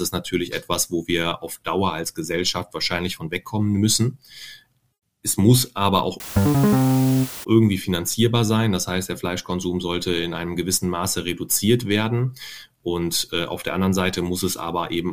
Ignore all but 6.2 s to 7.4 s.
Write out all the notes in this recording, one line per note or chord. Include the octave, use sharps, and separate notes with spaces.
G2
D3
C#3
G#3
C3